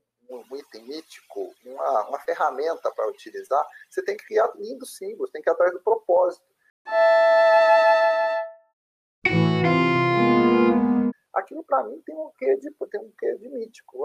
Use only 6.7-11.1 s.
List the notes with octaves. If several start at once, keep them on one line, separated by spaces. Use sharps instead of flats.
E5 A5
A2 E3 F#4
C3 F4
G#3 A#3 B3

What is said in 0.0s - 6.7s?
um, um item mítico, uma, uma ferramenta para utilizar, você tem que criar lindos símbolos, tem que ir atrás do propósito